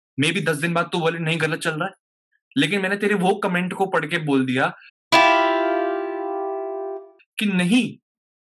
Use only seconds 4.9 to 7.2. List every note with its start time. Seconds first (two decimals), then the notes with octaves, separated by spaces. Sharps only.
5.12 E4 F4 G4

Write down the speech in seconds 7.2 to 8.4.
कि नहीं,